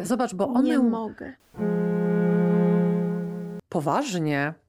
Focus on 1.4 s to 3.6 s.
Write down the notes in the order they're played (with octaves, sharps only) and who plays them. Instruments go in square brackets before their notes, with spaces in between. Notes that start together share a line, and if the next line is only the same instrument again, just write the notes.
[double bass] F3 G#3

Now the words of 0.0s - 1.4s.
Zobacz, bo one... Nie mogę.